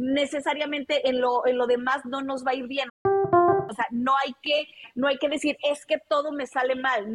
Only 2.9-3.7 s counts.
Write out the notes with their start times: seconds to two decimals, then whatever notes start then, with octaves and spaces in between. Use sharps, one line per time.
3.05 G4
3.33 F4
3.48 G4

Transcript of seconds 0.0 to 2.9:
necesariamente en lo, en lo demás no nos va a ir bien.